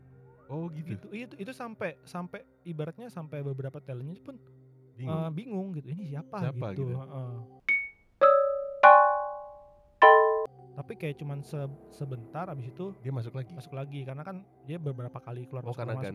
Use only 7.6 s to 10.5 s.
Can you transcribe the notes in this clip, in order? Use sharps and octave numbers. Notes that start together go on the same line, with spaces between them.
C#7
C#5 D5 D#6 E6
D5 G5 G#5 C6 C#6 F#6
A4 D#5 G5 B5 C6 A6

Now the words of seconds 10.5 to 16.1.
tapi kayak cuman se- sebentar abis itu Dia masuk lagi. masuk lagi karena kan dia beberapa kali keluar Oh masuk karena masuk kan.